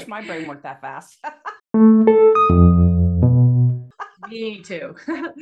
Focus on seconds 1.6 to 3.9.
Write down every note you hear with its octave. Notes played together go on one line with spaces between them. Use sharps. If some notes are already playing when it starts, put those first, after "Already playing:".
A3
A4
D#6
F2
B2